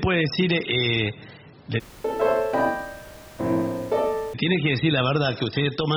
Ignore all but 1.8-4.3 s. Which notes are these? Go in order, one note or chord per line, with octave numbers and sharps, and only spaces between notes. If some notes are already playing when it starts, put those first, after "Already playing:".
A4
A4 C5 C#5 E5
D5 D#5 G5 B5
A#1 A2 C4
A4 D5 D#5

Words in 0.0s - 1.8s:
puede decir, eh, le